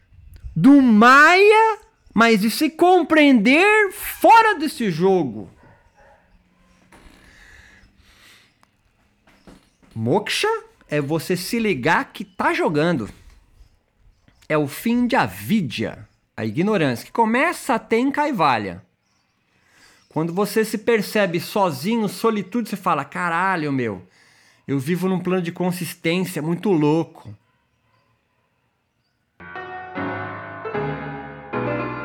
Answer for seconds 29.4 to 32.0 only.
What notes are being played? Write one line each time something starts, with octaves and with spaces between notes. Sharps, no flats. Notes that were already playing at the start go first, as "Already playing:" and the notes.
Already playing: F2 F3
F#4
G#1 G#2 F#3
A4
D2 C#3 G#3 G#4
B1 B2 G#3 F4
D4
F4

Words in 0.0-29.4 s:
do Maia mas de se compreender fora desse jogo. Moksha é você se ligar que tá jogando. É o fim de avidya, a ignorância, que começa a ter em Kaivalya. Quando você se percebe sozinho, solitude, você fala: caralho, meu, eu vivo num plano de consistência muito louco.